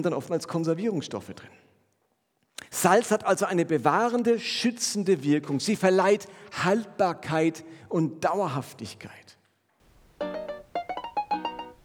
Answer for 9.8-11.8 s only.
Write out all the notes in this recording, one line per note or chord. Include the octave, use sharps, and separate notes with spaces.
F#3 A#3 D4 D5
D#5
D5
F5
F#5
B5
A#5
G#5
F#3 B3 D#4 G#5
A#5
A#5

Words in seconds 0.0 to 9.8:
dann oftmals Konservierungsstoffe drin. Salz hat also eine bewahrende, schützende Wirkung. Sie verleiht Haltbarkeit und Dauerhaftigkeit.